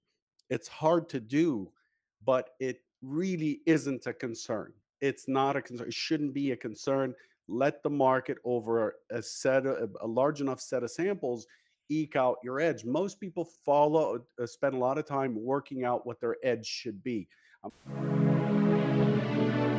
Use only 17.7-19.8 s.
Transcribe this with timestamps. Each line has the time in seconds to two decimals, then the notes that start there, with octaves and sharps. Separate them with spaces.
17.84 C#3 E3 G#3
19.00 B2 A3 D4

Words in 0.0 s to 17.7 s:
it's hard to do, but it really isn't a concern. It's not a concern. It shouldn't be a concern. Let the market over a set of, a large enough set of samples eke out your edge. Most people follow, uh, spend a lot of time working out what their edge should be. I'm